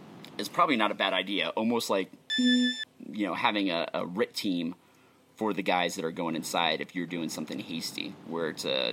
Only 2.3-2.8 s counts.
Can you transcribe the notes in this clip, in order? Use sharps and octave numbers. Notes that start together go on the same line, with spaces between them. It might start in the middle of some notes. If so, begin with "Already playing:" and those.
Already playing: A6
B3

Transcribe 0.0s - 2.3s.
is probably not a bad idea. Almost like